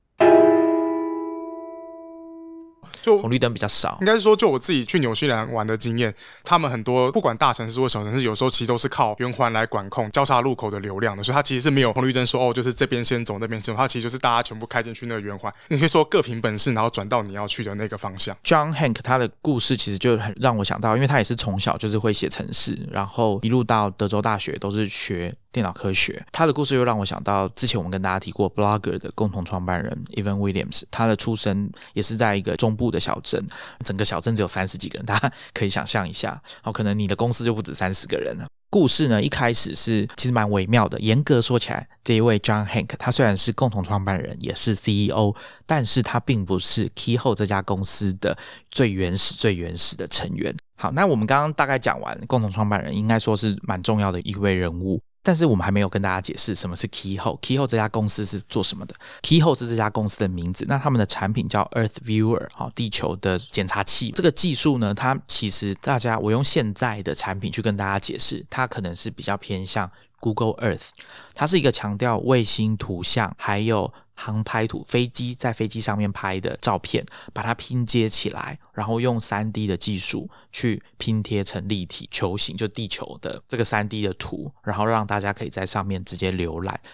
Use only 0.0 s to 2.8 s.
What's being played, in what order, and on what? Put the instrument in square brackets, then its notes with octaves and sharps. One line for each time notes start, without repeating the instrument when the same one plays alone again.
[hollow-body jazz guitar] E4 F4 G4 G#4 D#5 E5